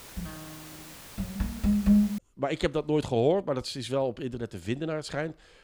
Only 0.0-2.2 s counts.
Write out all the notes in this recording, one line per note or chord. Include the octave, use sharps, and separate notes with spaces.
F3
D#3
F#3
A#3
G#3
G#3